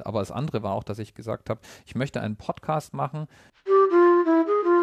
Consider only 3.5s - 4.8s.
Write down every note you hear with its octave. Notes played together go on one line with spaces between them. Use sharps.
G4
F4
E4
G#4
F4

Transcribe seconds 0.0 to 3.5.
Aber das andere war auch, dass ich gesagt habe, ich möchte einen Podcast machen,